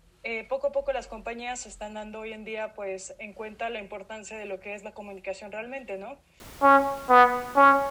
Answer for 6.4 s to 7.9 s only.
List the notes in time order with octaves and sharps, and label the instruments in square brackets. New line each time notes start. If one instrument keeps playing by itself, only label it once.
[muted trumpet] C#4
B3
C#4